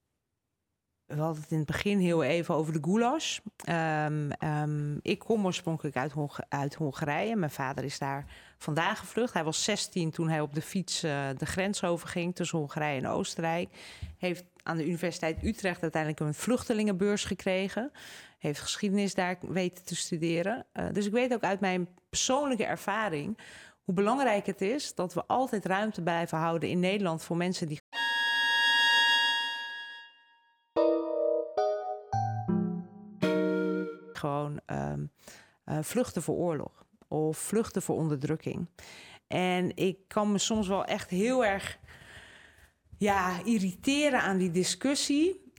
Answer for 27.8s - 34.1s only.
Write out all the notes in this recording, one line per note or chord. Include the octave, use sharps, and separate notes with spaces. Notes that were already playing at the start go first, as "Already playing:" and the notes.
A#5 G#6
E4 A#4 B4 D5 D#5
G#4 D#5 F#5
A2 F#5 G5
F3 G#3
F#3 D#4 A#4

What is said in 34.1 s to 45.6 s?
gewoon ehm, eh, vluchten voor oorlog of vluchten voor onderdrukking. En ik kan me soms wel echt heel erg ja, irriteren aan die discussie.